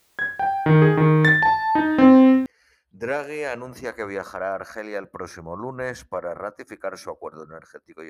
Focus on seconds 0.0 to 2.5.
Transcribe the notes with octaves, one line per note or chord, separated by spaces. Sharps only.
G#6
G5
D#3
G#4
D#3
A6
A5
D#4
C4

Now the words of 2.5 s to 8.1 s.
Draghi anuncia que viajará a Argelia el próximo lunes para ratificar su acuerdo energético y